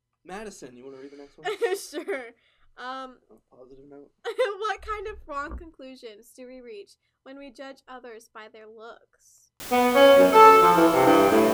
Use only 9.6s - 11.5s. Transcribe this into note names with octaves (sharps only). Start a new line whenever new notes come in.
B3
C#4
F#2
A4
F3
E3
C3
G2
A2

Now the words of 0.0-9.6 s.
Madison, you want to read the next one? sure. Um, On a positive note. what kind of wrong conclusions do we reach when we judge others by their looks?